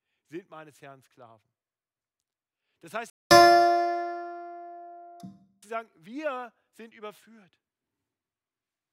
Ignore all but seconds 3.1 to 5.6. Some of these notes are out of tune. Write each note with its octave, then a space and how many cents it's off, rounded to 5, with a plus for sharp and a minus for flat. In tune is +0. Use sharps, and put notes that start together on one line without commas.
F4 -15 D5 -20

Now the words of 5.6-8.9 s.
sie sagen, wir sind überführt.